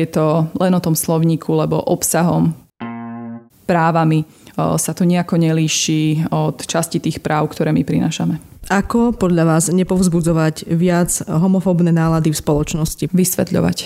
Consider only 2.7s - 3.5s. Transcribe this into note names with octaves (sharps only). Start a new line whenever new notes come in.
A#2